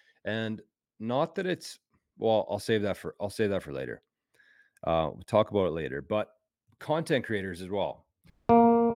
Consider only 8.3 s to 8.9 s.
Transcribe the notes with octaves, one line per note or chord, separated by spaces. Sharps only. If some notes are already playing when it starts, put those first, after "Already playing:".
A#3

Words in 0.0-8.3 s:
And not that it's well, I'll save that for I'll save that for later. Uh, we'll talk about it later. But content creators as well.